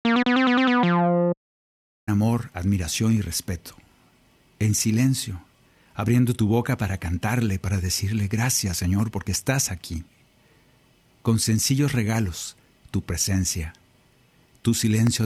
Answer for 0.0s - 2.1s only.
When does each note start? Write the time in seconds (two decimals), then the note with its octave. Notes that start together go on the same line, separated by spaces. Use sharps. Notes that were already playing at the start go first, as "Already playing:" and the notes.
0.05 A#3
0.16 B3
0.26 B3
0.36 C4
0.47 B3
0.57 C4
0.67 B3
0.83 F3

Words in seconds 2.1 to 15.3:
amor, admiración y respeto, en silencio, abriendo tu boca para cantarle, para decirle gracias Señor porque estás aquí, con sencillos regalos, tu presencia, tu silencio